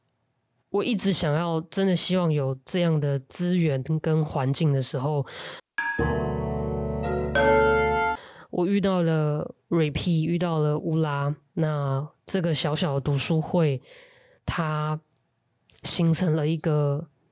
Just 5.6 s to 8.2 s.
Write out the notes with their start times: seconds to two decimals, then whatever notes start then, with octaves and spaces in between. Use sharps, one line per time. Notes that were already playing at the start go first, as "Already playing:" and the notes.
5.78 A#5 G#6
5.99 D2 B2 E3 F#3 A3 A#4 C6 C#6
7.03 F#4 B4 F5
7.35 B3 D4 A4 C#5 F5